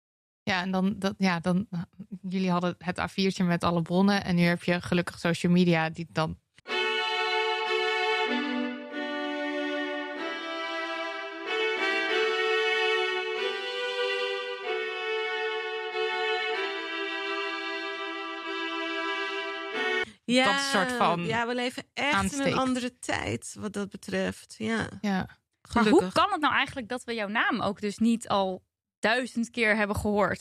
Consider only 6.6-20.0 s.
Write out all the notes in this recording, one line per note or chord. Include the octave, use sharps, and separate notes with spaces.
F#4 A4
F#4 A4
B3 D4
D4 F#4
E4 G4
F#4 A4
E4 G4
F#4 A4
G4 B4
F#4 A4
F#4 A4
E4 G4
E4 G4
F#4 A4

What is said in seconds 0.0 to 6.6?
Ja, en dan, dat, ja, dan, jullie hadden het A4'tje met alle bronnen. En nu heb je gelukkig social media die dan